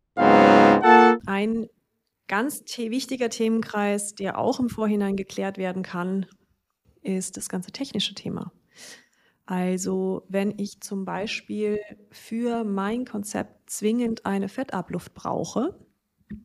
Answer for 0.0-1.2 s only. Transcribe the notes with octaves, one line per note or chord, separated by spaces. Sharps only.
C#2 G#2 F#3 B3 C4 F5
A#3 F4 A4 F#5 A5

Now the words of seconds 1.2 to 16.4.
Ein ganz wichtiger Themenkreis, der auch im Vorhinein geklärt werden kann, ist das ganze technische Thema. Also wenn ich zum Beispiel für mein Konzept zwingend eine Fettabluft brauche,